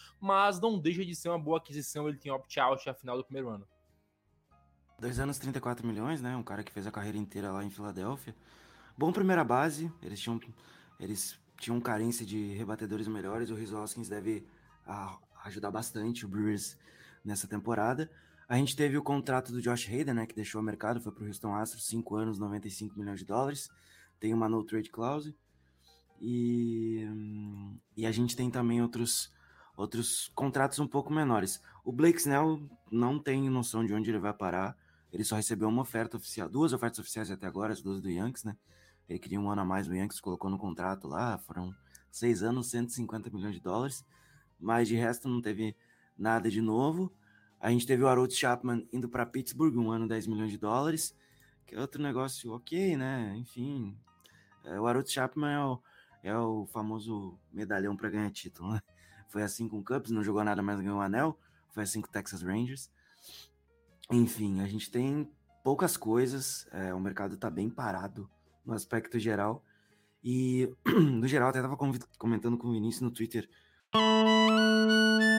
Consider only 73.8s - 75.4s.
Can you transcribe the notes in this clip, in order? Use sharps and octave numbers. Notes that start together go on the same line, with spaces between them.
A3 B5 C#6
B5
E6
F#6
F#6
A6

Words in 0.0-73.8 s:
mas não deixa de ser uma boa aquisição. Ele tem opt-out a final do primeiro ano. Dois anos, 34 milhões, né? Um cara que fez a carreira inteira lá em Filadélfia. Bom primeira base, eles tinham, eles tinham carência de rebatedores melhores. O Rhys Hoskins deve ah, ajudar bastante o Brewers nessa temporada. A gente teve o contrato do Josh Hader, né, que deixou o mercado, foi para o Houston Astros, 5 anos, 95 milhões de dólares. Tem uma no trade clause. E, e a gente tem também outros, outros contratos um pouco menores. O Blake Snell não tem noção de onde ele vai parar. Ele só recebeu uma oferta oficial, duas ofertas oficiais até agora, as duas do Yankees, né? Ele queria um ano a mais, o Yankees colocou no contrato lá, foram seis anos, 150 milhões de dólares mas de resto não teve nada de novo. A gente teve o Harold Chapman indo para Pittsburgh, um ano 10 milhões de dólares, que é outro negócio ok, né? Enfim, é, o Harold Chapman é o, é o famoso medalhão para ganhar título, né? Foi assim com o Cubs, não jogou nada mais, ganhou um anel. Foi assim com o Texas Rangers. Enfim, a gente tem poucas coisas, é, o mercado está bem parado no aspecto geral. E, no geral, até estava comentando com o Vinícius no Twitter